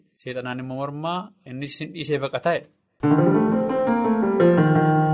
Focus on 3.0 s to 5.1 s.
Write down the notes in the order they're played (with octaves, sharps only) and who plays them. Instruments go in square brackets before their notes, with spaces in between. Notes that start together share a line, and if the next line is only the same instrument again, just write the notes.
[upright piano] D3
D#3
F3
G3
A3
C4
C4
A#3
A3
G3
F3
D#3
D#3